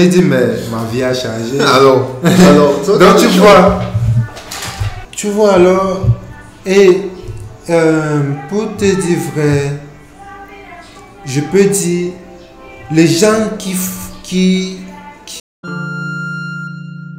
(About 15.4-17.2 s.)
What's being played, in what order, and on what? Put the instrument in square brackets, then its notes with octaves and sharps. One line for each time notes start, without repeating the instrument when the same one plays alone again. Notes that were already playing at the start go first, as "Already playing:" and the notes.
[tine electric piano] D3 F3 [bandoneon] F6